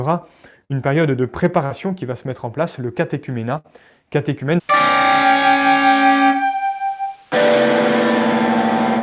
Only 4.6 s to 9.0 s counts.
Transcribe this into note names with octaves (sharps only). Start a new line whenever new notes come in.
C#4 D5 G5
A2 A#3 B4 D5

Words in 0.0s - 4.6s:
aura une période de préparation qui va se mettre en place, le catéchuménat. Catéchumène,